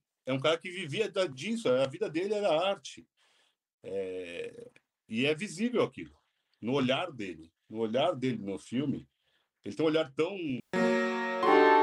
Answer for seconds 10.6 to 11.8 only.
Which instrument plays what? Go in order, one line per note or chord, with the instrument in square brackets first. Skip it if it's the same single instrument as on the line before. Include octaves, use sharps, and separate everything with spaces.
[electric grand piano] F#3 A#3
[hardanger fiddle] D4 D#4 [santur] F#4 G4 [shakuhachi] A4 [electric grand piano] C6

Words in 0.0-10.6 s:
é um cara que vivia disso, a vida dele era arte. É, e é visível aquilo. no olhar dele, no olhar dele no filme, ele tem um olhar tão